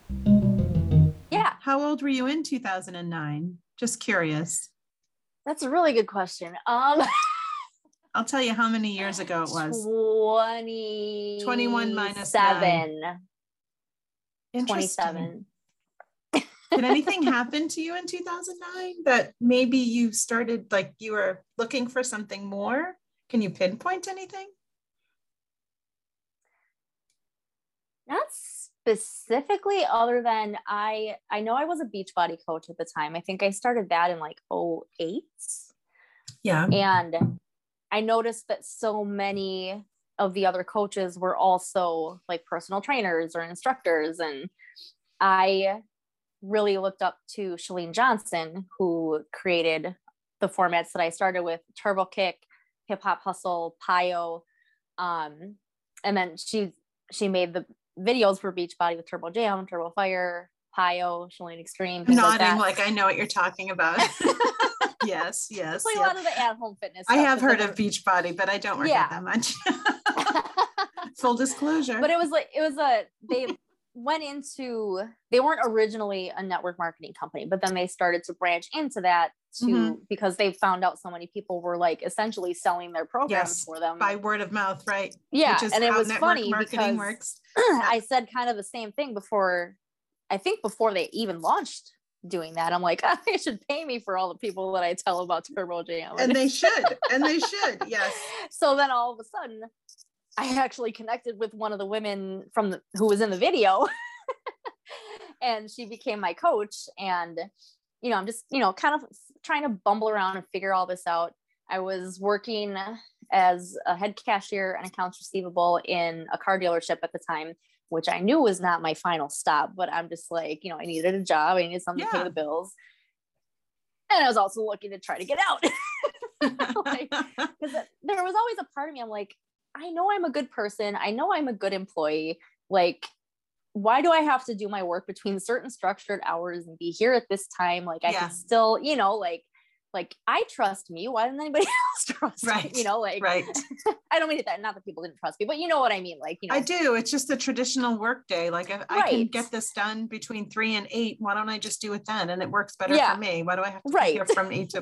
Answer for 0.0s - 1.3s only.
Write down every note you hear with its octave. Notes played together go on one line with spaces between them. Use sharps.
C2
B2 G#3
B2 G3
F1 F3
F1 E3
F2 D#3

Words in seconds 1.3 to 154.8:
Yeah. How old were you in 2009? Just curious. That's a really good question. Um, I'll tell you how many years ago it was. 20 21 minus 7. 27. Did anything happen to you in 2009 that maybe you started like you were looking for something more? Can you pinpoint anything? Not specifically other than I I know I was a Beachbody coach at the time. I think I started that in like 08. Yeah. And I noticed that so many of the other coaches were also like personal trainers or instructors. And I really looked up to Chalene Johnson, who created the formats that I started with Turbo Kick, Hip Hop Hustle, PiYo. Um, and then she she made the videos for Beachbody with Turbo Jam, Turbo Fire, PiYo, Chalene Extreme. Nodding like, like I know what you're talking about. yes, yes. Like yep. a lot of the at-home fitness. I have heard of Beachbody, but I don't work yeah. that much. Full disclosure. But it was like it was a they went into they weren't originally a network marketing company, but then they started to branch into that to mm-hmm. because they found out so many people were like essentially selling their programs yes, for them by word of mouth, right? Yeah, and it was funny because works. I said kind of the same thing before. I think before they even launched doing that. I'm like, oh, they should pay me for all the people that I tell about Turbo Jam. And they should. and they should. Yes. So then all of a sudden, I actually connected with one of the women from the, who was in the video. and she became my coach. And, you know, I'm just, you know, kind of trying to bumble around and figure all this out. I was working as a head cashier and accounts receivable in a car dealership at the time which I knew was not my final stop, but I'm just like, you know, I needed a job, I needed something yeah. to pay the bills. And I was also looking to try to get out. Because like, there was always a part of me, I'm like, I know I'm a good person. I know I'm a good employee. Like, why do I have to do my work between certain structured hours and be here at this time? Like, I yeah. can still, you know, like, like I trust me. Why didn't anybody else trust right. me? You know, like right. I don't mean that not that people didn't trust me, but you know what I mean. Like, you know, I do. It's just a traditional work day. Like if right. I can get this done between three and eight, why don't I just do it then? And it works better yeah. for me. Why do I have to right. be here from eight to